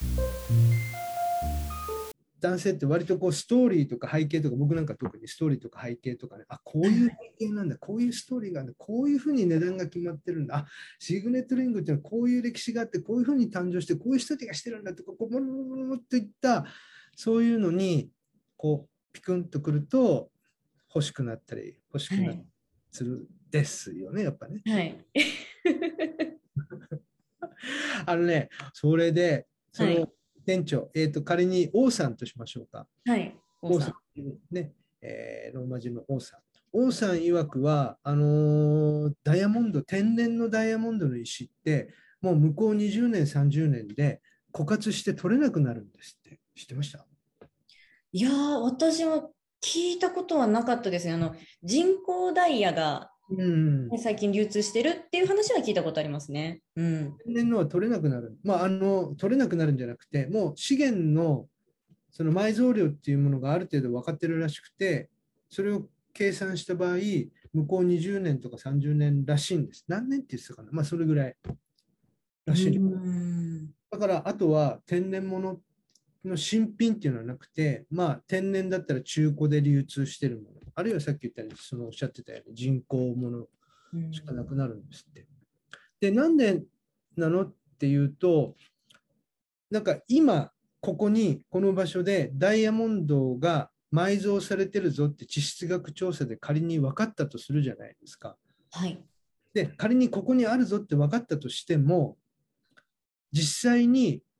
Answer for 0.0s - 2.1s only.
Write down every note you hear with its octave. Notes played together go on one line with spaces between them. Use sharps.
B1
C5
A#2
C7
F5
F5
D2
D#6
A4